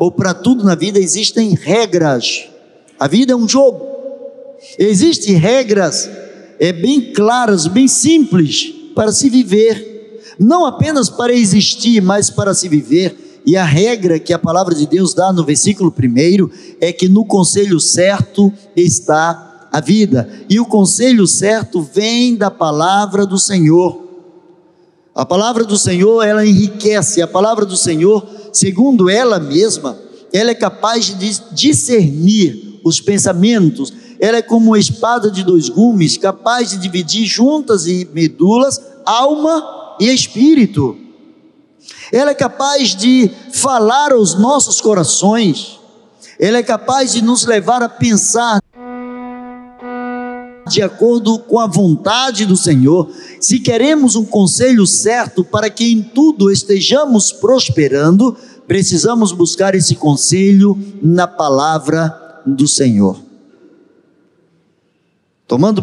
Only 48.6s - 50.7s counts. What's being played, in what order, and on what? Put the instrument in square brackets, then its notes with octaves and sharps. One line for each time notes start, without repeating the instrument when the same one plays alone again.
[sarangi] B3
B3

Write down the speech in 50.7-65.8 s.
de acordo com a vontade do Senhor. Se queremos um conselho certo para que em tudo estejamos prosperando, precisamos buscar esse conselho na palavra do Senhor. Tomando